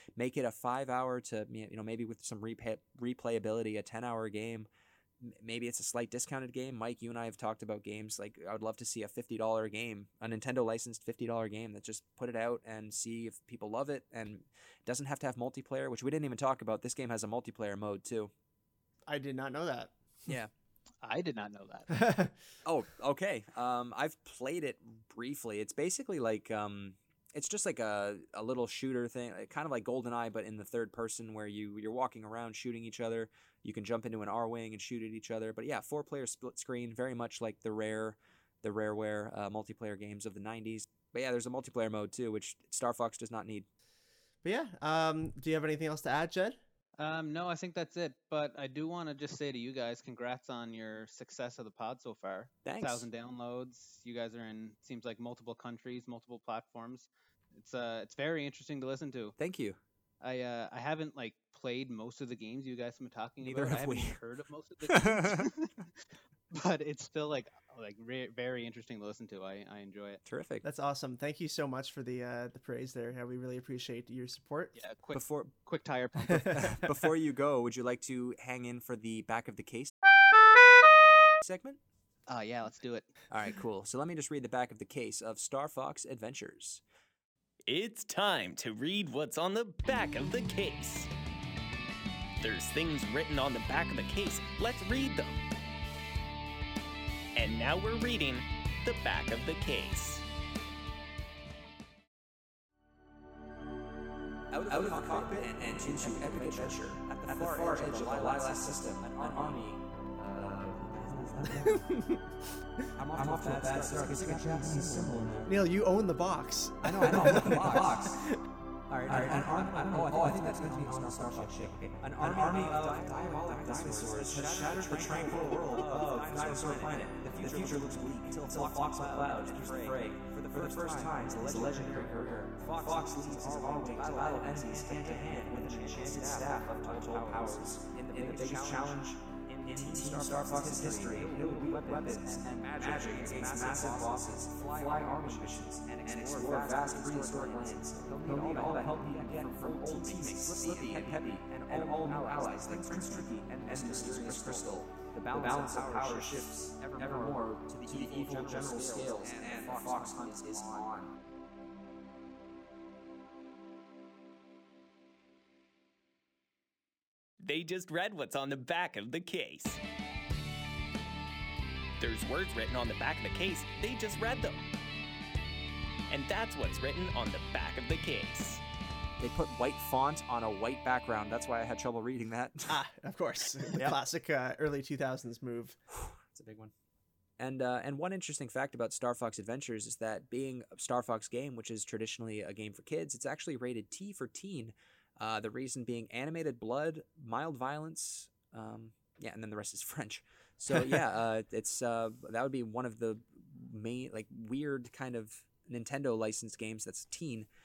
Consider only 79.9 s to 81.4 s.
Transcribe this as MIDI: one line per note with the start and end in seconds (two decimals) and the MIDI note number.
80.05 80.31 79
80.33 80.55 69
80.56 80.79 71
80.83 81.38 75